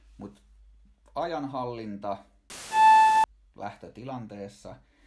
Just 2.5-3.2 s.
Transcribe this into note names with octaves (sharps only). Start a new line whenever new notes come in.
A5